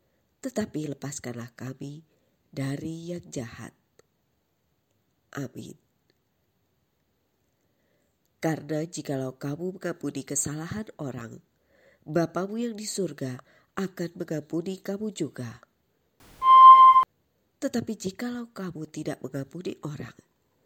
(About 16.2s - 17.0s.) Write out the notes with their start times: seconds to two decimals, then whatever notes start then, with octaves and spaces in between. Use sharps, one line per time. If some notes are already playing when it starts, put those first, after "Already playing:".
16.43 C6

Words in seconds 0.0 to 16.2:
tetapi lepaskanlah kami dari yang jahat. Amin. Karena jikalau kamu mengampuni kesalahan orang, Bapamu yang di surga akan mengampuni kamu juga.